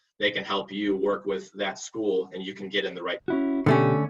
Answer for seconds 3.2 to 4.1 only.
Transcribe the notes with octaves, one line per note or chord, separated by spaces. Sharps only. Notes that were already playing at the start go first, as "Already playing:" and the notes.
C#4 E4 F#4
B2 D3 A3 C#4 G4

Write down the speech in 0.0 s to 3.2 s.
they can help you work with that school and you can get in the right